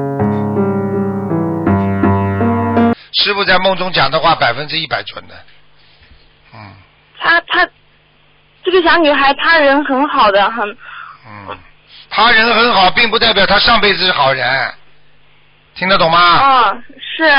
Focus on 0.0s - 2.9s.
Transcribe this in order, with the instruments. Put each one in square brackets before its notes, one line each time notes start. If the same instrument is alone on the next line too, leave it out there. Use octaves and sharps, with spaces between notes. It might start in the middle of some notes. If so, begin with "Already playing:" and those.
Already playing: [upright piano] C#3
G#2
G3
G3
E3
G2
G2
A#3
A#3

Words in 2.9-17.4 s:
师傅在梦中讲的话，百分之一百准的。嗯她她这个小女孩，她人很好的，很嗯，他人很好，并不代表他上辈子是好人，听得懂吗？哦，是。